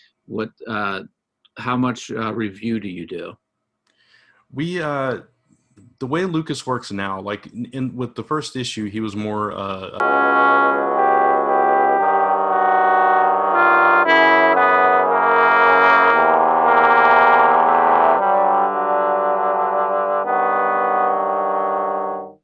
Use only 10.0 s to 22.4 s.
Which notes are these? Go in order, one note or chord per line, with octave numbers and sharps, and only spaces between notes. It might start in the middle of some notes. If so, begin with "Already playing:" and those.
Already playing: C#2 B2 F#3 C#4
G4
G4
G2 D#3 F#3
F#4
F4
F#2 C#3 E3 E4
B3
A#3
E2 C3 E3
A#3
A3
G2 D3 F#3 G3
F#3
G2 D#3 F#3 B3